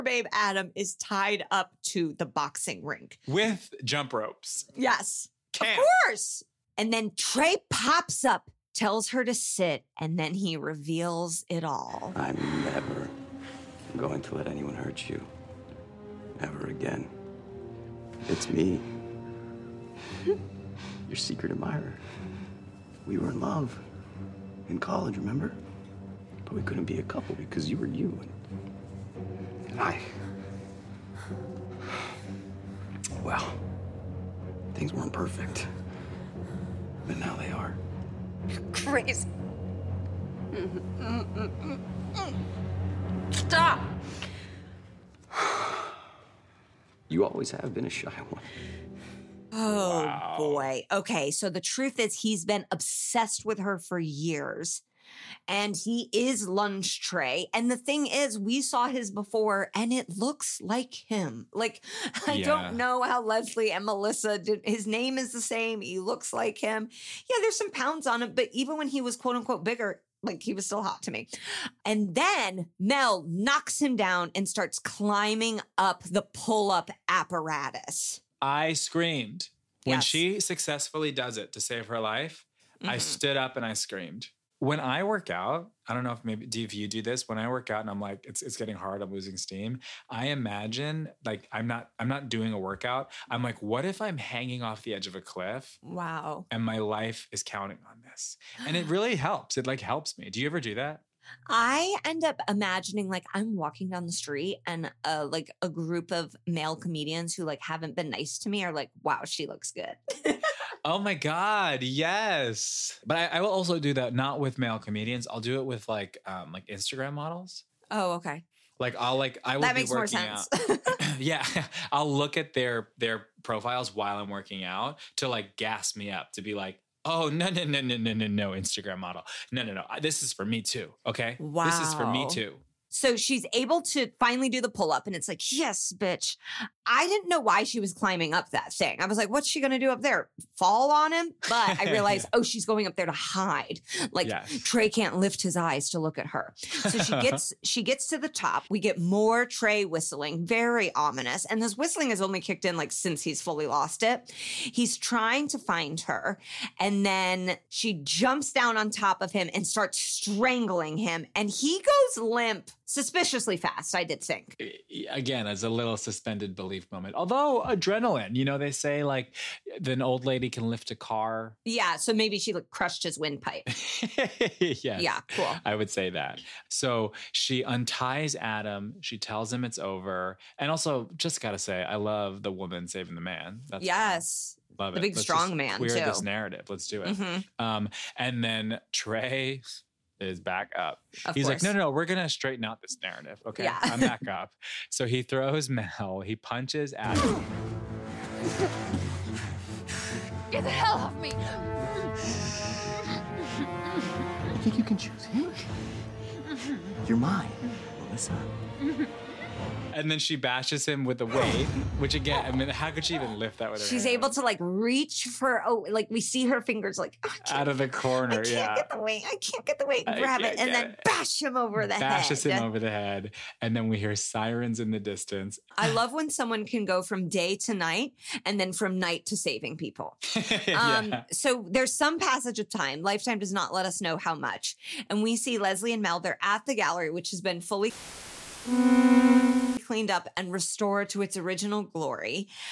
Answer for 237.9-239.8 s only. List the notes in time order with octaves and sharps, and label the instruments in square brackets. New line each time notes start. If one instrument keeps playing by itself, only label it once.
[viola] B3 C4